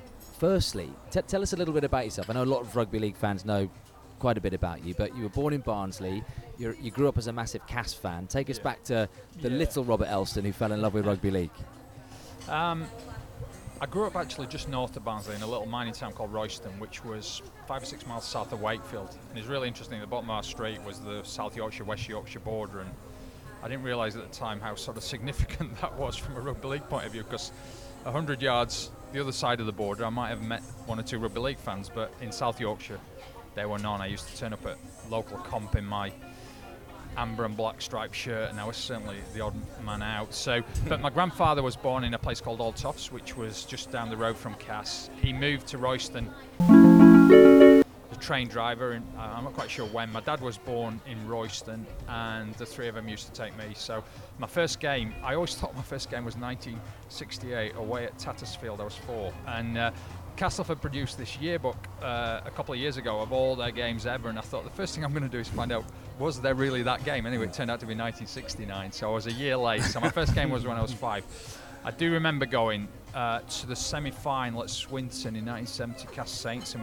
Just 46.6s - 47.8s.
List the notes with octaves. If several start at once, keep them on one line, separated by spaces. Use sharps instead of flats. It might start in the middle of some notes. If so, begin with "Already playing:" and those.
Already playing: F3
A3 C#4 E4
F3
A3 C#4 E4
C#4
F#4 A4 D5
C#4
F#4 A4 D5